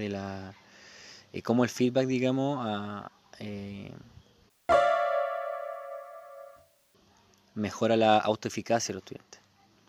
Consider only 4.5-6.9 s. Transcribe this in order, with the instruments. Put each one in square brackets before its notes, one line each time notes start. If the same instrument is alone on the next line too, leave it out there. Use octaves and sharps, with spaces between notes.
[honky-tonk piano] C#5 D5 E5 F5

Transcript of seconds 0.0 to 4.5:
de la eh, cómo el feedback, digamos, eh,